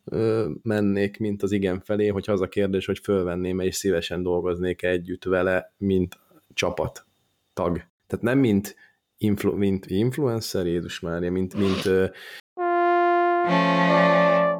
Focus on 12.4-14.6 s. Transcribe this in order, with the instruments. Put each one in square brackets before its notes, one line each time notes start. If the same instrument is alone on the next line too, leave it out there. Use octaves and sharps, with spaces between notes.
[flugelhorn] F4
[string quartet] F3 A3 C#4
[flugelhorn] D5